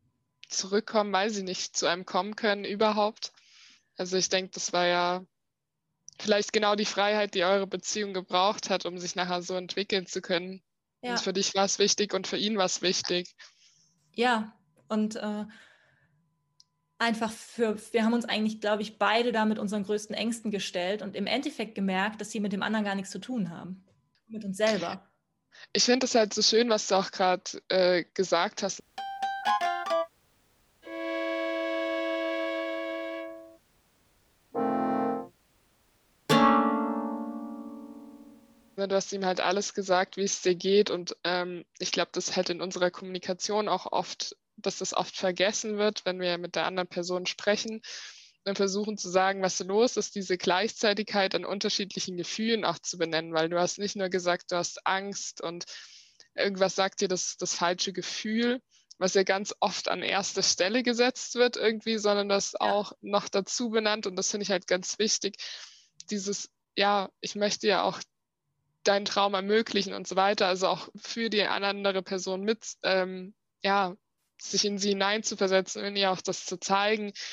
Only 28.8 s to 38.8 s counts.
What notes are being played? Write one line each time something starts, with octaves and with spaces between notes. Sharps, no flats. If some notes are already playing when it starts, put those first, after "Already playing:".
G5
G5
F#5 G#5 B5 C6
F4 F5 G5
E4 D6
E4 C#5
A#2 D3 D#3 F3 A3 C4
A3 A#3 C#4 D4